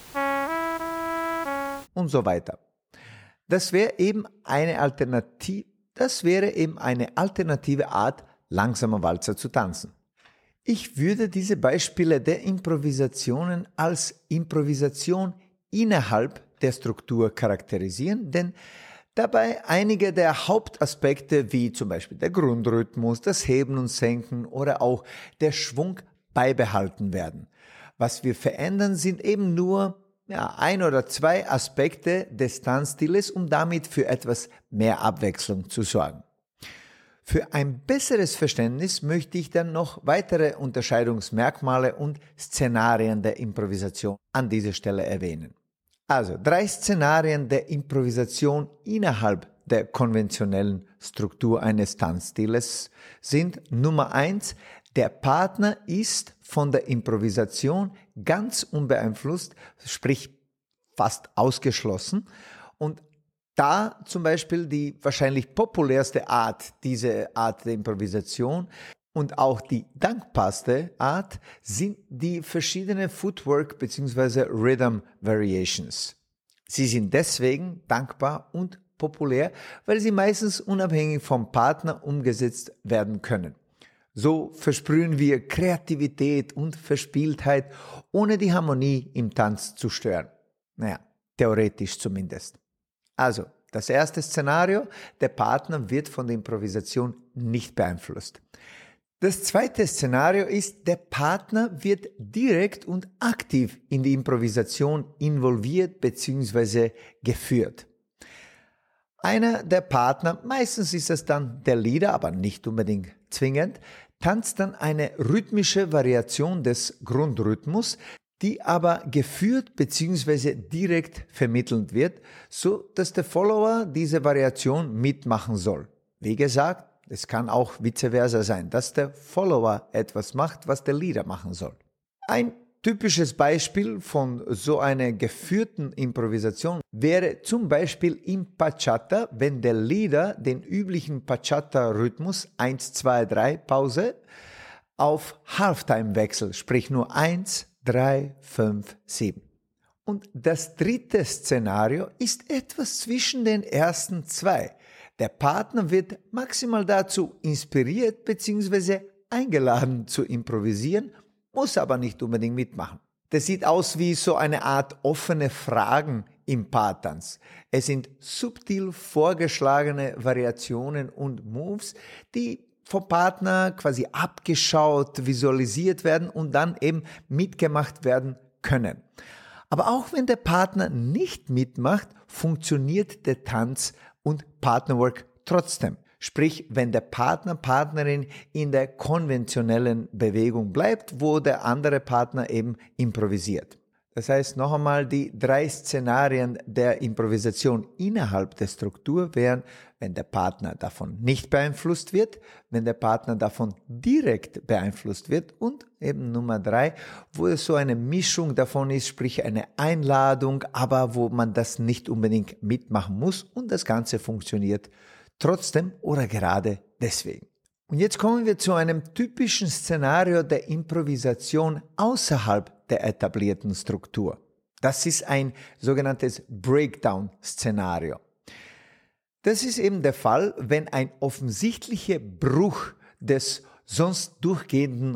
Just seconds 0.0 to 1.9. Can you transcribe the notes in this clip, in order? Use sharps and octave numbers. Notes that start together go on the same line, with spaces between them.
C#4
E4
E4
C#4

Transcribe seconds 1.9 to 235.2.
und so weiter. Das wäre eben eine Alternative, das wäre eben eine alternative Art, langsamer Walzer zu tanzen. Ich würde diese Beispiele der Improvisationen als Improvisation innerhalb der Struktur charakterisieren, denn dabei einige der Hauptaspekte wie zum Beispiel der Grundrhythmus, das Heben und Senken oder auch der Schwung beibehalten werden. Was wir verändern, sind eben nur ja, ein oder zwei Aspekte des Tanzstiles, um damit für etwas mehr Abwechslung zu sorgen. Für ein besseres Verständnis möchte ich dann noch weitere Unterscheidungsmerkmale und Szenarien der Improvisation an dieser Stelle erwähnen. Also drei Szenarien der Improvisation innerhalb der konventionellen Struktur eines Tanzstiles sind Nummer eins, der Partner ist von der Improvisation ganz unbeeinflusst, sprich fast ausgeschlossen. Und da zum Beispiel die wahrscheinlich populärste Art, diese Art der Improvisation und auch die dankbarste Art sind die verschiedenen Footwork bzw. Rhythm Variations. Sie sind deswegen dankbar und populär, weil sie meistens unabhängig vom Partner umgesetzt werden können. So versprühen wir Kreativität und Verspieltheit, ohne die Harmonie im Tanz zu stören. Naja, theoretisch zumindest. Also, das erste Szenario, der Partner wird von der Improvisation nicht beeinflusst. Das zweite Szenario ist, der Partner wird direkt und aktiv in die Improvisation involviert bzw. geführt. Einer der Partner, meistens ist es dann der Leader, aber nicht unbedingt zwingend, tanzt dann eine rhythmische Variation des Grundrhythmus, die aber geführt bzw. direkt vermittelt wird, so dass der Follower diese Variation mitmachen soll. Wie gesagt, es kann auch vice versa sein, dass der Follower etwas macht, was der Leader machen soll. Ein typisches Beispiel von so einer geführten Improvisation wäre zum Beispiel im Pachata, wenn der Leader den üblichen Pachata-Rhythmus 1, 2, 3 Pause auf Halftime wechselt, sprich nur 1, 3, 5, 7. Und das dritte Szenario ist etwas zwischen den ersten zwei. Der Partner wird maximal dazu inspiriert bzw. eingeladen zu improvisieren, muss aber nicht unbedingt mitmachen. Das sieht aus wie so eine Art offene Fragen im Paartanz. Es sind subtil vorgeschlagene Variationen und Moves, die vom Partner quasi abgeschaut, visualisiert werden und dann eben mitgemacht werden können. Aber auch wenn der Partner nicht mitmacht, funktioniert der Tanz und Partnerwork trotzdem. Sprich, wenn der Partner, Partnerin in der konventionellen Bewegung bleibt, wo der andere Partner eben improvisiert. Das heißt noch einmal, die drei Szenarien der Improvisation innerhalb der Struktur wären, wenn der Partner davon nicht beeinflusst wird, wenn der Partner davon direkt beeinflusst wird und eben Nummer drei, wo es so eine Mischung davon ist, sprich eine Einladung, aber wo man das nicht unbedingt mitmachen muss und das Ganze funktioniert trotzdem oder gerade deswegen. Und jetzt kommen wir zu einem typischen Szenario der Improvisation außerhalb der etablierten Struktur. Das ist ein sogenanntes Breakdown-Szenario. Das ist eben der Fall, wenn ein offensichtlicher Bruch des sonst durchgehenden